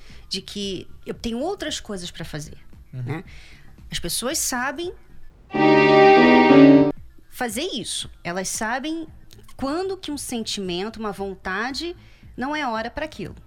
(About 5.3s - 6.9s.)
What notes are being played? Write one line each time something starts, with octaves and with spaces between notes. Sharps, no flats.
D2 D#4 G4
E2
D3 C#4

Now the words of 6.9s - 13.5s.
fazer isso. Elas sabem quando que um sentimento, uma vontade não é hora para aquilo.